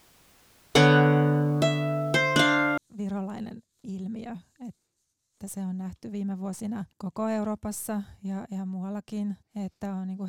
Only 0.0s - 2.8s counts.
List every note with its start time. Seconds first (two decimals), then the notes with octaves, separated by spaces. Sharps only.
0.75 D3 B3 C#5 F#5
1.62 E5
2.14 C5
2.36 D4 F5